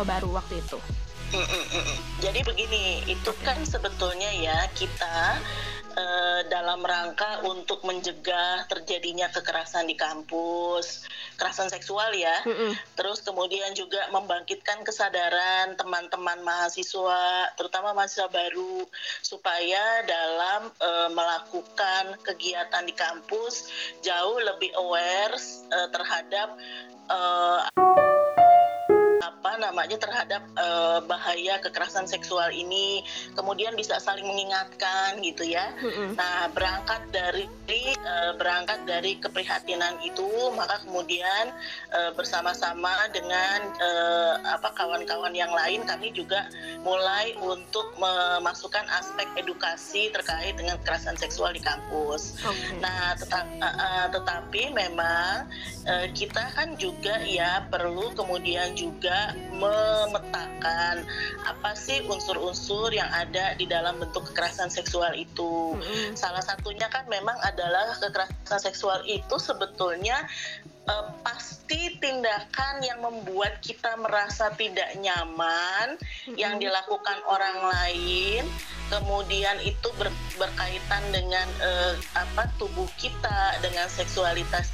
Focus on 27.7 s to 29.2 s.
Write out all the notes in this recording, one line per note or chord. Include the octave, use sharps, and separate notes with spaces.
F#4
D5
F5
G#4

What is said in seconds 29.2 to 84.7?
apa namanya terhadap uh, bahaya kekerasan seksual ini kemudian bisa saling mengingatkan gitu ya mm-hmm. nah berangkat dari uh, berangkat dari keprihatinan itu maka kemudian uh, bersama-sama dengan uh, apa kawan-kawan yang lain kami juga mulai untuk memasukkan aspek edukasi terkait dengan kekerasan seksual di kampus okay. nah tetap, uh, uh, tetapi memang uh, kita kan juga ya perlu kemudian kemudian juga memetakan apa sih unsur-unsur yang ada di dalam bentuk kekerasan seksual itu. Mm-hmm. Salah satunya kan memang adalah kekerasan seksual itu sebetulnya uh, pasti tindakan yang membuat kita merasa tidak nyaman mm-hmm. yang dilakukan orang lain kemudian itu ber, berkaitan dengan uh, apa tubuh kita dengan seksualitas